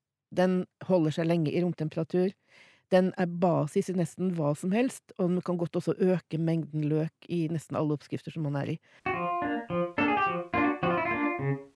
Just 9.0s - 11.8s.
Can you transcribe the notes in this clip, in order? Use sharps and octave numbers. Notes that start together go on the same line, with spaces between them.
F#4
F3 F4
A#3 D4
F3
A#3 D4 A4
G#4
G4
F3 F#4
A#3 D4 F4
F#4
F3 F#4
F4
E4
F4
A#3 D4
C#3